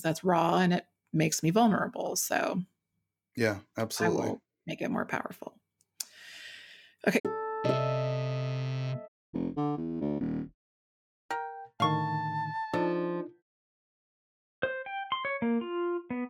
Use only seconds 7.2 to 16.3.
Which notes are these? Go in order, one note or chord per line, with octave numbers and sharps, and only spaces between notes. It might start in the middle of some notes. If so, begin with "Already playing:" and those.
A4
C3 D#5 E5
F1
D3
E2
D2
D#1
A#4 G5
A2 D3 D#3 F5 A5 C#6
F3 D4 D#4 A4
C5
G5
C6
C#5
A#3
F4
B3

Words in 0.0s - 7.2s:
That's raw and it makes me vulnerable. So Yeah, I absolutely. make it more powerful. Okay.